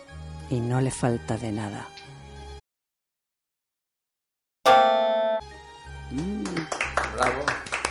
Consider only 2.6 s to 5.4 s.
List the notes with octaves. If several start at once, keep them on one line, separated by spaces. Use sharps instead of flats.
A3 A#3 C4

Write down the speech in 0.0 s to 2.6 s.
y no le falta de nada.